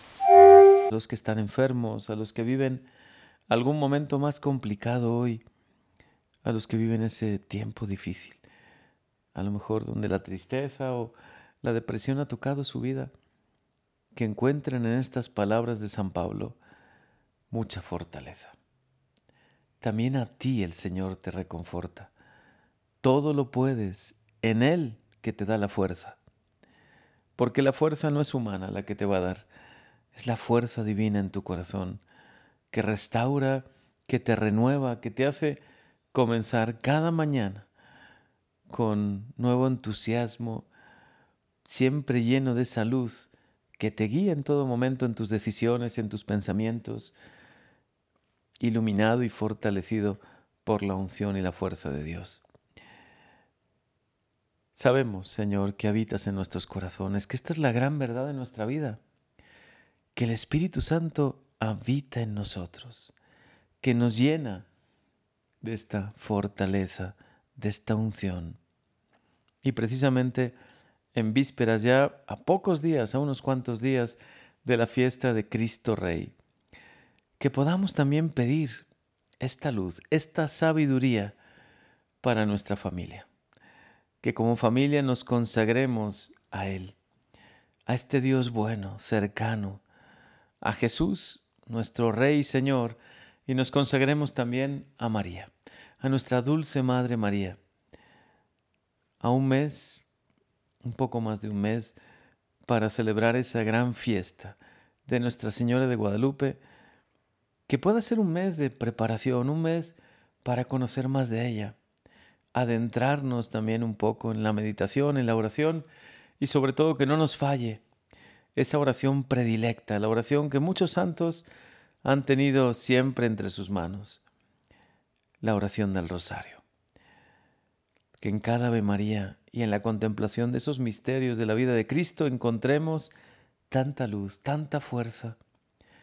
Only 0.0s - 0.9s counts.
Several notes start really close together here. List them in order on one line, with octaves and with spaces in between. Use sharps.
G5 F5 G4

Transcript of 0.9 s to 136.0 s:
los que están enfermos, a los que viven algún momento más complicado hoy, a los que viven ese tiempo difícil, a lo mejor donde la tristeza o la depresión ha tocado su vida, que encuentren en estas palabras de San Pablo mucha fortaleza. También a ti el Señor te reconforta. Todo lo puedes en Él que te da la fuerza porque la fuerza no es humana la que te va a dar, es la fuerza divina en tu corazón, que restaura, que te renueva, que te hace comenzar cada mañana con nuevo entusiasmo, siempre lleno de esa luz que te guía en todo momento en tus decisiones, en tus pensamientos, iluminado y fortalecido por la unción y la fuerza de Dios. Sabemos, Señor, que habitas en nuestros corazones, que esta es la gran verdad de nuestra vida, que el Espíritu Santo habita en nosotros, que nos llena de esta fortaleza, de esta unción. Y precisamente en vísperas ya, a pocos días, a unos cuantos días de la fiesta de Cristo Rey, que podamos también pedir esta luz, esta sabiduría para nuestra familia que como familia nos consagremos a Él, a este Dios bueno, cercano, a Jesús, nuestro Rey y Señor, y nos consagremos también a María, a nuestra dulce Madre María. A un mes, un poco más de un mes, para celebrar esa gran fiesta de Nuestra Señora de Guadalupe, que pueda ser un mes de preparación, un mes para conocer más de ella, adentrarnos también un poco en la meditación, en la oración, y sobre todo que no nos falle esa oración predilecta, la oración que muchos santos han tenido siempre entre sus manos, la oración del rosario. Que en cada Ave María y en la contemplación de esos misterios de la vida de Cristo encontremos tanta luz, tanta fuerza,